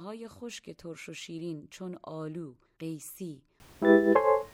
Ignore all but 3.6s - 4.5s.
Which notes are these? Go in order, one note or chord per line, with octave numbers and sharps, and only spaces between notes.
G#3 E4 G4 B4 A6
A4 C5 C#5 G#5 C6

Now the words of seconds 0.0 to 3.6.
های خشک ترش و شیرین چون آلو، قیسی،